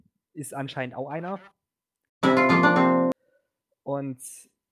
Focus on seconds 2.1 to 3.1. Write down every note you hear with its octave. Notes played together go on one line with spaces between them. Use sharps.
C3 E4
F4
F3 A#3 F4
D4
C3 C4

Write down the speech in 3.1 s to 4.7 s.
Und